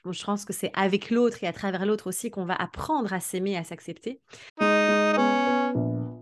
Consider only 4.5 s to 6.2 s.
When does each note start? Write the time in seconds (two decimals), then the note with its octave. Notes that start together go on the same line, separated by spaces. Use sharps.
4.60 G#3 D#4
4.88 G#3
5.13 D#4
5.17 B3 C#4
5.47 B3
5.75 A#1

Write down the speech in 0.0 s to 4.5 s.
Je pense que c'est avec l'autre et à travers l'autre aussi qu'on va apprendre à s'aimer, à s'accepter.